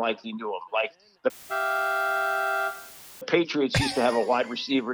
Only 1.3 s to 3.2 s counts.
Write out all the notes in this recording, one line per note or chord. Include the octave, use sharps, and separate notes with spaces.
G4 E5 F5